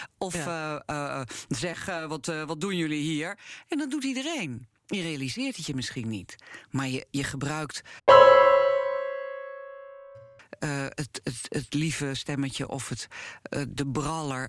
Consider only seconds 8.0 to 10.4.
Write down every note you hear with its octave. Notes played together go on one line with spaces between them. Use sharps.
C5 C#5 B5 C6 E6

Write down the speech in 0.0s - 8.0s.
Of ja. uh, zeg, wat, wat doen jullie hier? En dat doet iedereen. Je realiseert het je misschien niet. Maar je, je gebruikt